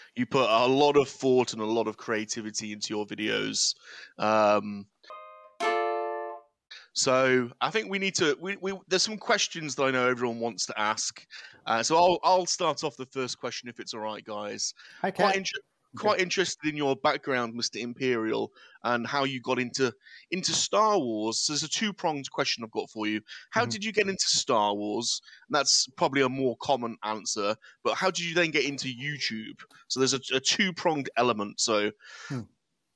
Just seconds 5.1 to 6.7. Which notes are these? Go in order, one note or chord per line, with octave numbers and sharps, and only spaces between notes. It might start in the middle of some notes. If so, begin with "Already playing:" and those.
Already playing: C5 D#5
F4 A4 D5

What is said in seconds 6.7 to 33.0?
so I think we need to. We, we there's some questions that I know everyone wants to ask. Uh, so I'll I'll start off the first question if it's all right, guys. okay. Quite inter- quite interested in your background, Mister Imperial, and how you got into into Star Wars. So there's a two pronged question I've got for you. How Mhm. did you get into Star Wars? And that's probably a more common answer. But how did you then get into YouTube? So there's a, a two pronged element. So Hmm.